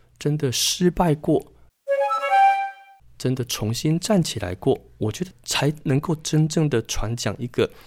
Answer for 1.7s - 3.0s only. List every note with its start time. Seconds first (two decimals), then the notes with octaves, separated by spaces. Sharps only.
1.88 C#5
1.98 G#5
2.09 E6
2.19 C#5
2.30 G5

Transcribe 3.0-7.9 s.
真的重新站起来过，我觉得才能够真正的传讲一个